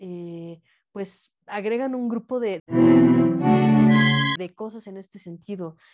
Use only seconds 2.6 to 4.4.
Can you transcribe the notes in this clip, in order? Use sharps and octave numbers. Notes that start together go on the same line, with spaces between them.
B2 E3 F#3 C4
C#3 A3 D4 F#4
C6 G#6 B6